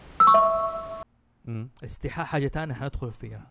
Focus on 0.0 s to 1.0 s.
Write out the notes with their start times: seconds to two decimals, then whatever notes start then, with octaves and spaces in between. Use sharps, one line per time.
0.20 E6
0.27 C#6
0.34 E5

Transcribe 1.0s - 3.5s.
مم. الاستيحاء حاجة ثانية حندخل فيها.